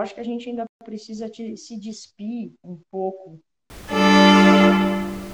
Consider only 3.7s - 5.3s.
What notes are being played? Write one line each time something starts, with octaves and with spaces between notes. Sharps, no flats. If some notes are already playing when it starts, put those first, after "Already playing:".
G3 D4 F4 A4 D5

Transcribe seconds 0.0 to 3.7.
acho que a gente ainda precisa te, se despir um pouco